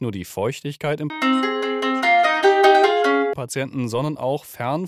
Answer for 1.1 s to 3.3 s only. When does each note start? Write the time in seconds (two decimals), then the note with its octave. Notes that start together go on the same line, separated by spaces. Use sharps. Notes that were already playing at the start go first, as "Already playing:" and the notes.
Already playing: D#4
1.22 C4
1.43 G#4
1.62 C4
1.82 C4
2.03 A#3 F4 F5
2.23 A#3 D#4 D#5
2.43 D#4 G4 G5
2.63 D#4 G4 D#5
2.75 G5
2.83 F4 G#4 F5
3.04 C#4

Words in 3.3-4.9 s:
Patienten, sondern auch fern